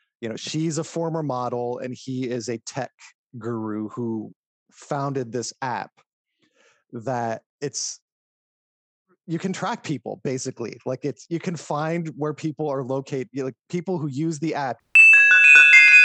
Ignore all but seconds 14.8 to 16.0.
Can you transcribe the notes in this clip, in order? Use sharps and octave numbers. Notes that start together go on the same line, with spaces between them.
E7
G#6
F#6
D#7
F#6
C7
D#7